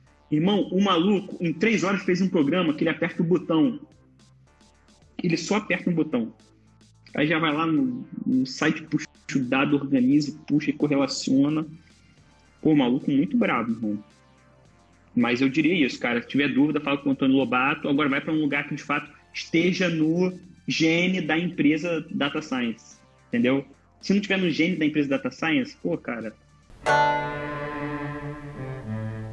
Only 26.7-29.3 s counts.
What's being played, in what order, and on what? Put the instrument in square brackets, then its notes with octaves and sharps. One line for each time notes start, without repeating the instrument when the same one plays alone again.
[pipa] B2 A3 D4 [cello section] D3
[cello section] C3
A2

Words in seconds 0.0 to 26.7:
Irmão, o maluco, em três horas, fez um programa que ele aperta o botão. Ele só aperta um botão. Aí já vai lá no, no site, puxa o dado, organiza, puxa e correlaciona. Pô, maluco muito bravo, irmão. Mas eu diria isso, cara. Se tiver dúvida, fala com o Antônio Lobato. Agora vai para um lugar que de fato esteja no gene da empresa Data Science entendeu? Se não tiver no gênio da empresa Data Science, pô, cara,